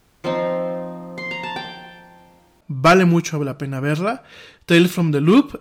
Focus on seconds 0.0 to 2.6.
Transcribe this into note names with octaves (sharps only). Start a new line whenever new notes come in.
F3 C4 D#4 C6
C6
A#5
A5
G5